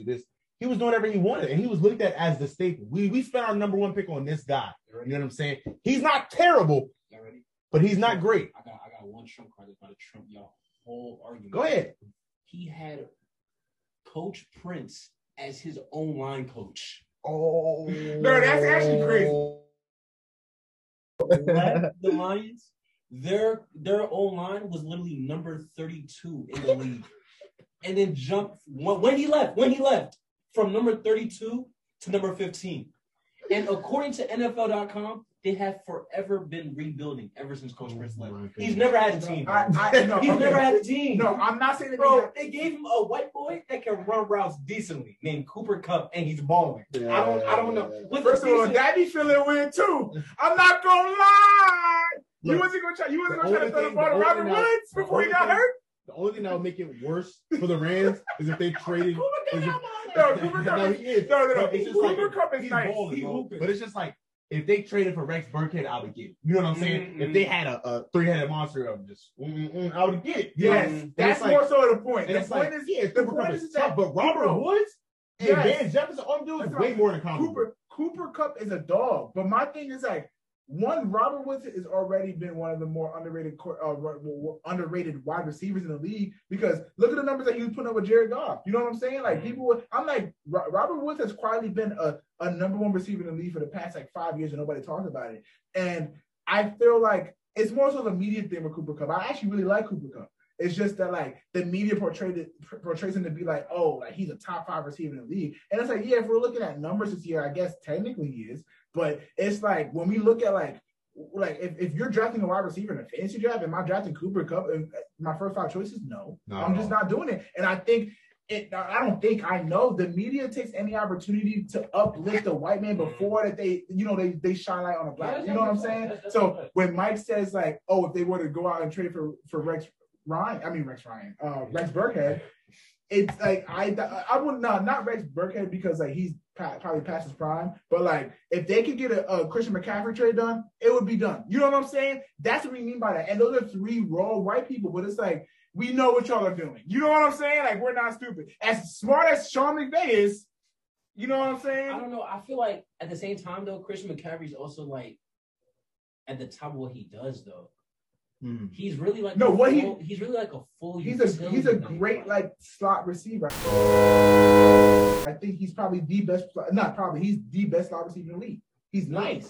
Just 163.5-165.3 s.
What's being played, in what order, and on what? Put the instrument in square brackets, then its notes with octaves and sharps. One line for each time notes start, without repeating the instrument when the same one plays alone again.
[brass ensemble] G#2 B4